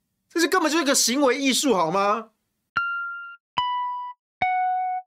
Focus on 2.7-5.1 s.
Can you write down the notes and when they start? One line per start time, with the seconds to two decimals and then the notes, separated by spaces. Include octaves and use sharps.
2.77 F6
3.58 B5
4.42 F#5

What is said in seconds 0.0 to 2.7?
这是根本就是一个行为艺术，好吗？